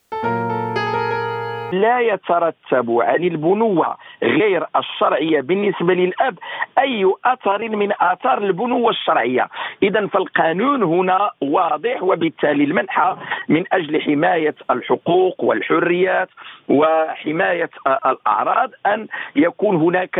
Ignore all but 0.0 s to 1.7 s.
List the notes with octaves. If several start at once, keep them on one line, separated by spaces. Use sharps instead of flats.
A4
A#2 F#3 A#3 A#4
A4
G#4
A4
A#4
A#4